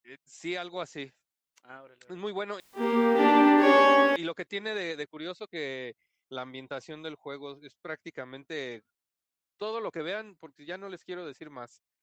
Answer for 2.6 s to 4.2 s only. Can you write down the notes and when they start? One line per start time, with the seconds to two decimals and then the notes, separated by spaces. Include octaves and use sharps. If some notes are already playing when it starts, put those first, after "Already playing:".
2.75 A#3 G4
3.14 D4 G4
3.58 C#4 C#5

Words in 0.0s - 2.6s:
eh, Sí, algo así. Ah, órale, Es muy bueno.